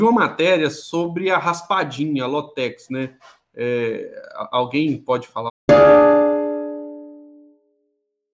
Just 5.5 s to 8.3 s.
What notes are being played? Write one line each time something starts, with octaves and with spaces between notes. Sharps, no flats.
D4 G#4 F5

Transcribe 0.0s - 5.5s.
uma matéria sobre a raspadinha, a Lotex, né? É, alguém pode falar